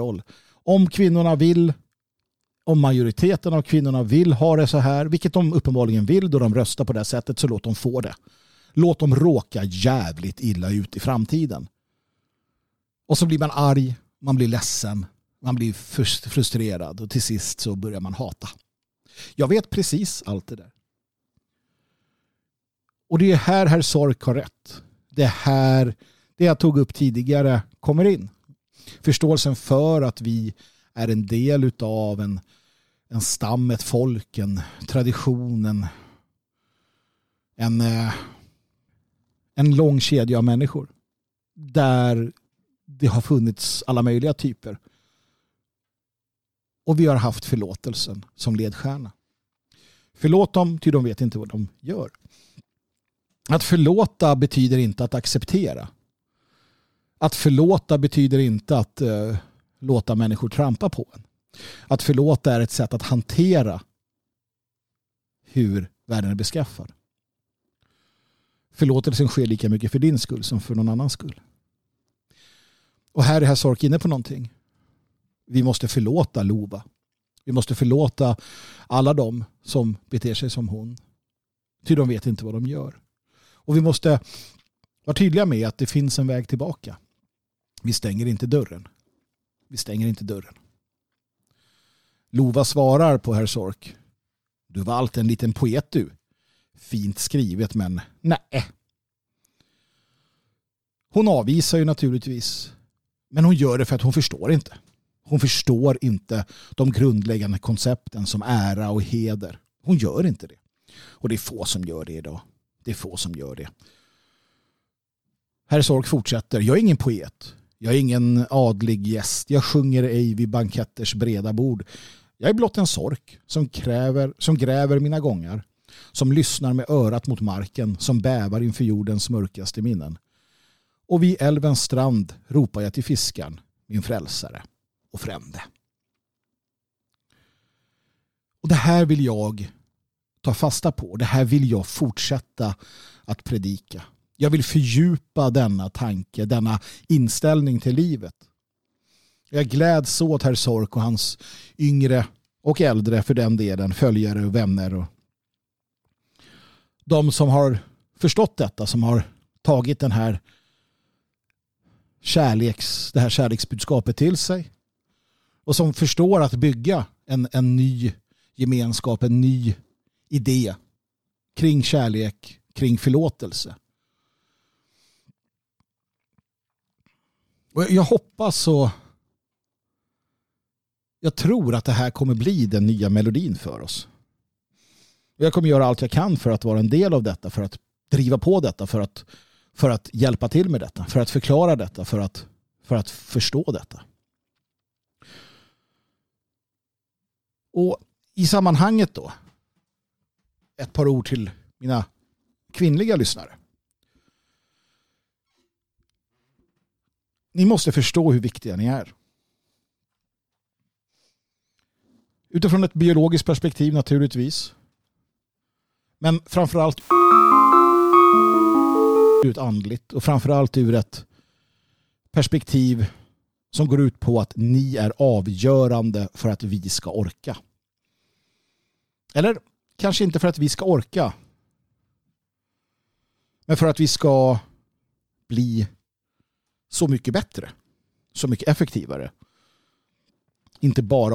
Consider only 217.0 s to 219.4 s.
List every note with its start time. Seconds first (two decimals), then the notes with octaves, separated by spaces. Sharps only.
217.11 F4 C#6 D#6
217.22 D#6
217.31 A3 D6 E6
217.51 C#4 C6 D6
217.72 F4 D6 E6
217.93 F4
218.13 F4 C#6 D#6
218.33 A3
218.54 E4
218.75 C#4
218.95 A4
219.16 A4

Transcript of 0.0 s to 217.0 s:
roll? Om kvinnorna vill om majoriteten av kvinnorna vill ha det så här, vilket de uppenbarligen vill då de röstar på det här sättet, så låt dem få det. Låt dem råka jävligt illa ut i framtiden. Och så blir man arg, man blir ledsen, man blir frustrerad och till sist så börjar man hata. Jag vet precis allt det där. Och det är här herr Sork har rätt. Det är här det jag tog upp tidigare kommer in. Förståelsen för att vi är en del av en, en stam, ett folk, en tradition, en, en, eh, en lång kedja av människor. Där det har funnits alla möjliga typer. Och vi har haft förlåtelsen som ledstjärna. Förlåt dem, ty de vet inte vad de gör. Att förlåta betyder inte att acceptera. Att förlåta betyder inte att uh, låta människor trampa på en. Att förlåta är ett sätt att hantera hur världen är beskaffad. Förlåtelsen sker lika mycket för din skull som för någon annans skull. Och här är herr Sork inne på någonting. Vi måste förlåta Lova. Vi måste förlåta alla de som beter sig som hon. Ty de vet inte vad de gör. Och vi måste vara tydliga med att det finns en väg tillbaka. Vi stänger inte dörren. Vi stänger inte dörren. Lova svarar på herr Sork. Du var alltid en liten poet du. Fint skrivet men nej. Hon avvisar ju naturligtvis. Men hon gör det för att hon förstår inte. Hon förstår inte de grundläggande koncepten som ära och heder. Hon gör inte det. Och det är få som gör det idag. Det är få som gör det. Herr Sork fortsätter. Jag är ingen poet. Jag är ingen adlig gäst. Jag sjunger ej vid banketters breda bord. Jag är blott en sork som, kräver, som gräver mina gångar. Som lyssnar med örat mot marken. Som bävar inför jordens mörkaste minnen. Och vid älvens strand ropar jag till fiskaren, min frälsare och frände. Och det här vill jag ta fasta på. Det här vill jag fortsätta att predika. Jag vill fördjupa denna tanke, denna inställning till livet. Jag gläds åt herr Sork och hans yngre och äldre för den delen följare och vänner. Och de som har förstått detta, som har tagit den här kärleks, det här kärleksbudskapet till sig och som förstår att bygga en, en ny gemenskap, en ny idé kring kärlek, kring förlåtelse. Och jag hoppas och jag tror att det här kommer bli den nya melodin för oss. Jag kommer göra allt jag kan för att vara en del av detta, för att driva på detta, för att, för att hjälpa till med detta, för att förklara detta, för att, för att förstå detta. Och i sammanhanget då, ett par ord till mina kvinnliga lyssnare. Ni måste förstå hur viktiga ni är. Utifrån ett biologiskt perspektiv naturligtvis. Men framförallt